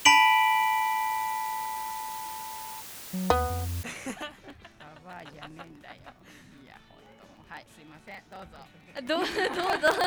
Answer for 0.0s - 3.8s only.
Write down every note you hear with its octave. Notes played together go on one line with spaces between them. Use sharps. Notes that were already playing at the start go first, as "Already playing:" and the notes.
A5 B5 B6 D7 F#7
F#3
D#2 B3
F2